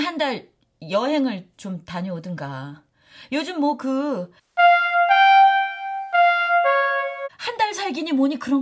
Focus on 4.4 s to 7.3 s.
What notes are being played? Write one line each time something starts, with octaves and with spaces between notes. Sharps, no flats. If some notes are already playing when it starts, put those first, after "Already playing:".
F5
G5
F5
C#5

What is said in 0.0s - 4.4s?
한달 여행을 좀 다녀오든가. 요즘 뭐 그,